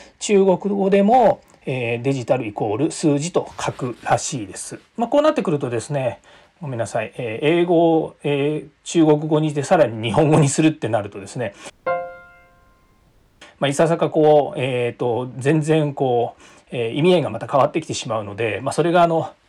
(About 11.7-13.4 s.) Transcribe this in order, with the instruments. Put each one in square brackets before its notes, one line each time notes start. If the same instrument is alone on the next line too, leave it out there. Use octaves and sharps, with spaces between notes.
[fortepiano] C5 F5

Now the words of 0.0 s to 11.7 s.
中国語でも、えデジタルイコール数字と書くらしいです。まあ、こうなってくるとですねごめんなさい、えー、英語を、えー、中国語にしてさらに日本語にするってなるとですね、